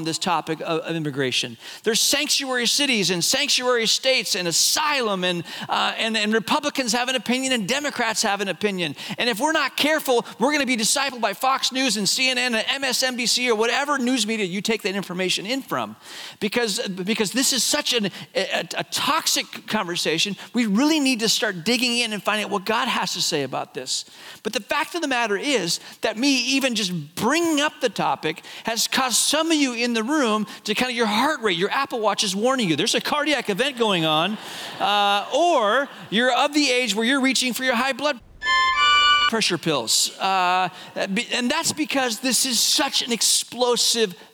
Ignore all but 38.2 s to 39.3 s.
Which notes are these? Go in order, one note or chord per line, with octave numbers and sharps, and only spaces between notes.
C6 A6
D6 F#6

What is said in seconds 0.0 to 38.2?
this topic of, of immigration. There's sanctuary cities and sanctuary states and asylum, and, uh, and, and Republicans have an opinion and Democrats have an opinion. And if we're not careful, we're going to be discipled by Fox News and CNN and MSNBC or whatever news media you take that information in from. Because, because this is such an, a, a toxic conversation, we really need to start digging in and finding out what God has to say about this. But the fact of the matter is that me even just bringing up the topic has caused some of you in the room to kind of your heart rate, your Apple Watch is warning you there's a cardiac event going on, uh, or you're of the age where you're reaching for your high blood